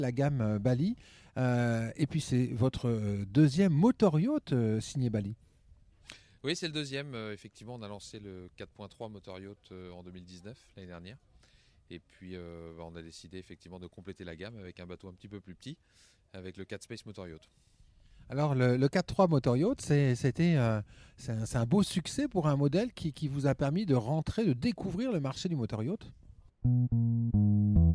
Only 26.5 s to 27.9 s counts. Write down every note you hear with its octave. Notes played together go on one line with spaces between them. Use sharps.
B2
A#2
G#2
E2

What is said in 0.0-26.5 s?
la gamme Bali. et puis c'est votre deuxième motor yacht signé Bali. Oui, c'est le deuxième. effectivement, on a lancé le 4.3 motor yacht en 2019, l'année dernière. Et puis, euh, bah, on a décidé effectivement de compléter la gamme avec un bateau un petit peu plus petit, avec le 4 Space Motor Yacht. Alors, le, le 4.3 Motor Yacht, c'était euh, c'est un, beau succès pour un modèle qui, vous a permis de rentrer, de découvrir le marché du motor yacht?